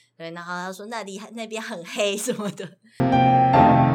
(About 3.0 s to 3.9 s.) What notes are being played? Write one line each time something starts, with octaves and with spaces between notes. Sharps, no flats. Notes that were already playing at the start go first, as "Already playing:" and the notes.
Already playing: C3 F3 A#3
G5
F2 C3 D#3 A3 D#4 F5 A5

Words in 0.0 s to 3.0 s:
对，然后他说那里那边很黑什么的